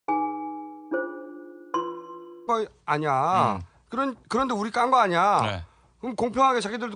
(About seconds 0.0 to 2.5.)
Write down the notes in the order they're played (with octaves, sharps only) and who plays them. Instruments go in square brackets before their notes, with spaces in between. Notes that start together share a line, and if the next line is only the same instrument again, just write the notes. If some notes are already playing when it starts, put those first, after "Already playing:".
[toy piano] D#4 G#4 B4 G#5
D4 F4 G#4 C5
F4 B4 C6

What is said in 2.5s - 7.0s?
거 아니야. 그런 그런데 우리 깐거 아니야. 네. 그럼 공평하게 자기들도